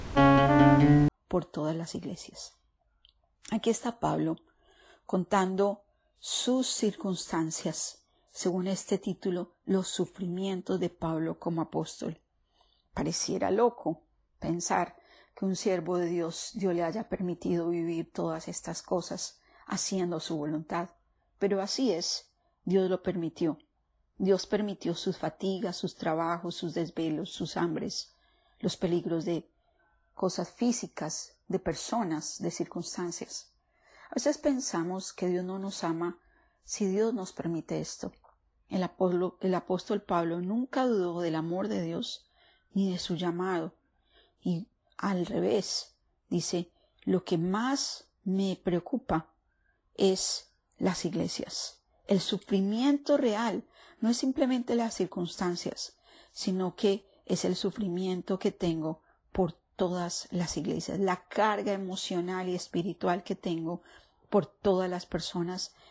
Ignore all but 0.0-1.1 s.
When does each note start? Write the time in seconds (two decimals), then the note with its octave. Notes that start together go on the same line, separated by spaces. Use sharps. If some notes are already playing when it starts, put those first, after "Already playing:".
0.17 C#3 C#4
0.37 C#3
0.49 D4
0.59 C#3
0.80 D3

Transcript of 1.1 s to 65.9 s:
por todas las iglesias. Aquí está Pablo contando sus circunstancias, según este título, los sufrimientos de Pablo como apóstol. Pareciera loco pensar que un siervo de Dios Dios le haya permitido vivir todas estas cosas haciendo su voluntad. Pero así es, Dios lo permitió. Dios permitió sus fatigas, sus trabajos, sus desvelos, sus hambres, los peligros de cosas físicas, de personas, de circunstancias. A veces pensamos que Dios no nos ama si Dios nos permite esto. El, el apóstol Pablo nunca dudó del amor de Dios ni de su llamado. Y al revés, dice, lo que más me preocupa es las iglesias. El sufrimiento real no es simplemente las circunstancias, sino que es el sufrimiento que tengo por todas las iglesias, la carga emocional y espiritual que tengo por todas las personas